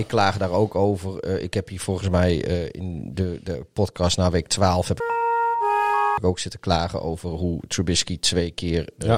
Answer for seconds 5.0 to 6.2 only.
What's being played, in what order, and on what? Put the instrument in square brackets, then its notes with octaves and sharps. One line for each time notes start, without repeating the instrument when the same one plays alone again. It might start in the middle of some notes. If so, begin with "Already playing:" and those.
Already playing: [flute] A#4
[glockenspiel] A#5
[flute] G#4
[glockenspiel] A#5
C#6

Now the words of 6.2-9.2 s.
ik ook zitten klagen over hoe Trubisky twee keer Ja.